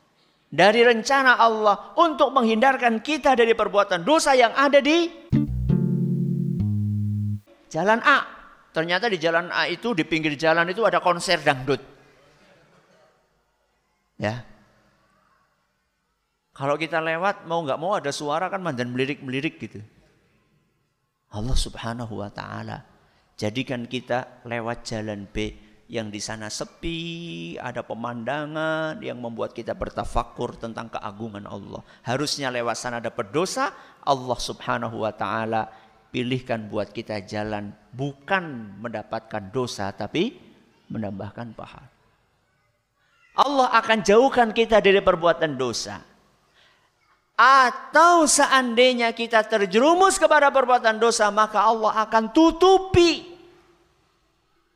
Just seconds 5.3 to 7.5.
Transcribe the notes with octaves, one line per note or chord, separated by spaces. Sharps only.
C#3 A3 C4 D4
B1
C#3 F3 F#3 A3
G#2